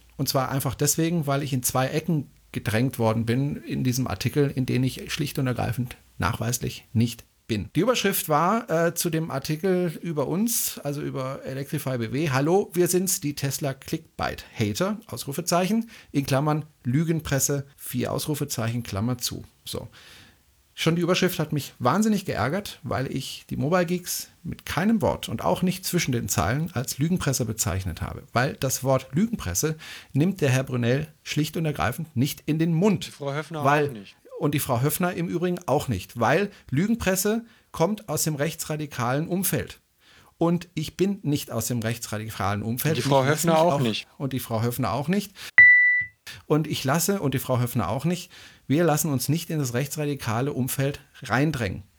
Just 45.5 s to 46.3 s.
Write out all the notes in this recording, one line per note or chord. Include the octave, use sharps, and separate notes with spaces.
B6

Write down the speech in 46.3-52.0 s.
Und ich lasse, und die Frau Höfner auch nicht, wir lassen uns nicht in das rechtsradikale Umfeld reindrängen.